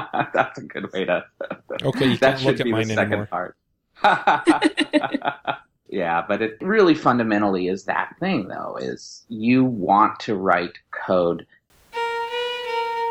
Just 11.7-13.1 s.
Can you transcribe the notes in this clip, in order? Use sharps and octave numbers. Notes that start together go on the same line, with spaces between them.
A#4
B4
A#4